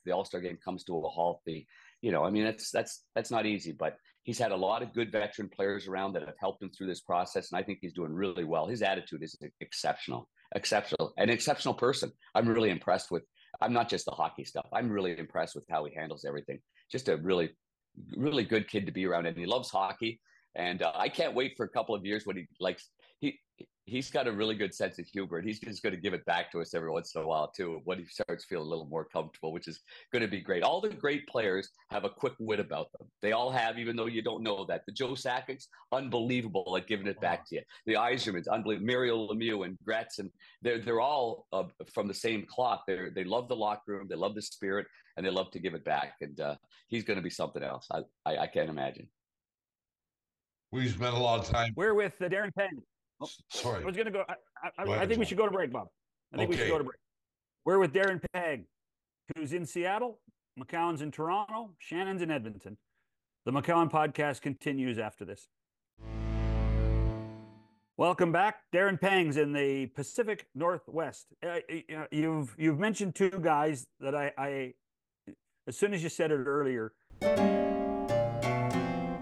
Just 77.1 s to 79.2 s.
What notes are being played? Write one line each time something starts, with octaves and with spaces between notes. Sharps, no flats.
A3 A4 D5 F#5
G3 G#3 A#3 C#4
A#2 D3 D5
B2 A3 F5 A5
E3 F3 C4 F#4